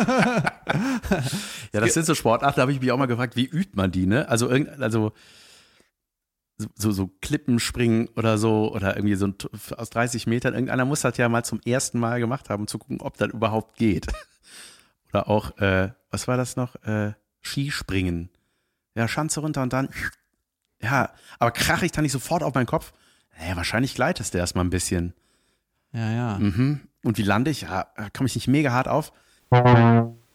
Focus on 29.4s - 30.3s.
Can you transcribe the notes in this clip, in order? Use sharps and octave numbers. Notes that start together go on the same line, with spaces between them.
B2
B2
A#2